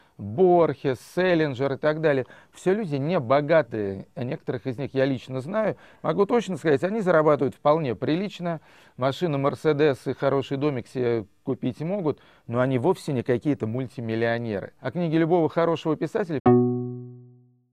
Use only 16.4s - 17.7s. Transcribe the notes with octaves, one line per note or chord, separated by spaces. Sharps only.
B2 B3 F#4